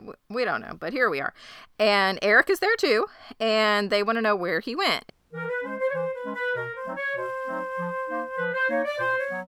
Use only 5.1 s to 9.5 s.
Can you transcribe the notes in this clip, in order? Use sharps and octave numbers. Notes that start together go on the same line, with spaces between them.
E3 A#4
B4
G#3 C#4 C5
C5
C#5
E3 C5
B4
G#3 C#4
B4
B2 A#4
C5
F#3 A3 C4 D#4
C#5
B2 C5
F#3 A3 C4 D#4
F3
A#3 D#4
F3 B4
C5
A#3 D#4 C#5
D5
A#2 C5
C#5
F#3 B3